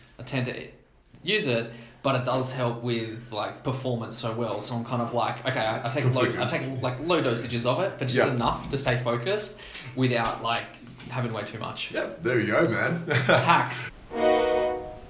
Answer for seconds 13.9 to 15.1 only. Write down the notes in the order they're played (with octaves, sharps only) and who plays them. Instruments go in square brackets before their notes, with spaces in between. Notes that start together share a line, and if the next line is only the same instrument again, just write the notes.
[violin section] A#3 D#4 F#4 B4 D#5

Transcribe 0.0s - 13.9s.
I tend to use it, but it does help with like performance so well. So I'm kind of like, okay, I, I take low, I take like low dosages of it, but just Yeah. enough to stay focused without like having way too much Yeah, there you go, man. hacks.